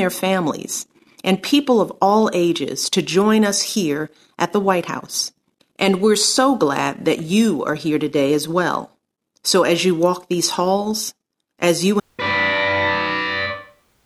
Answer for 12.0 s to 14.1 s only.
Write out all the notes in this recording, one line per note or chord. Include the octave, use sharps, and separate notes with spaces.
B4 D5